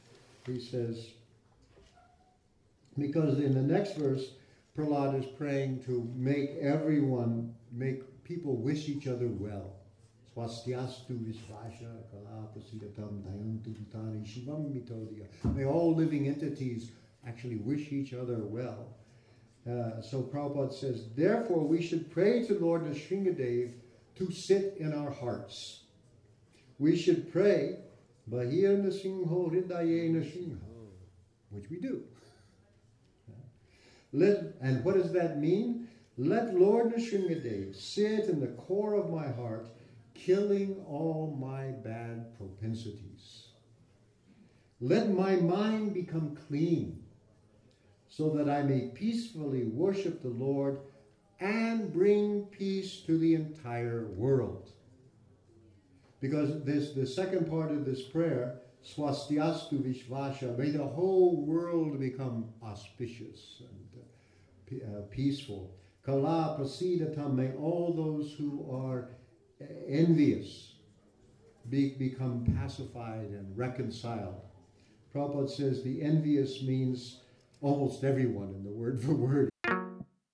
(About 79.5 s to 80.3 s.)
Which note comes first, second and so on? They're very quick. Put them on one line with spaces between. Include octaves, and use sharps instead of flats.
F4 A#3 F#3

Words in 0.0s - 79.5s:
he says, because in the next verse, Prahlad is praying to make everyone, make people wish each other well. Swastyastu Vishvasha Kalapasidatam Dayantu Bhutani Shivam. May all living entities actually wish each other well. Uh, so Prabhupada says, therefore we should pray to Lord Nrsimhadev to sit in our hearts. We should pray, Bahir Nrsimho Hridaye Nrsimho, which we do. Let, and what does that mean? Let Lord Nrsimhadev sit in the core of my heart, killing all my bad propensities. Let my mind become clean so that I may peacefully worship the Lord and bring peace to the entire world. Because this the second part of this prayer Swastiastu Vishvasha. May the whole world become auspicious and uh, uh, peaceful. Kala Prasidatam. May all those who are envious be, become pacified and reconciled. Prabhupada says the envious means almost everyone in the word for word.